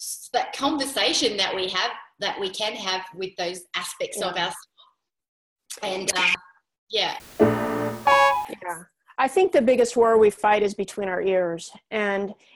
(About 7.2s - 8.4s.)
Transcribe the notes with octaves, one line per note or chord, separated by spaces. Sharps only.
A#1 A3 D4
C#5 G#5 B5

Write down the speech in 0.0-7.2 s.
that conversation that we have, that we can have with those aspects yeah. of us. And um, yeah.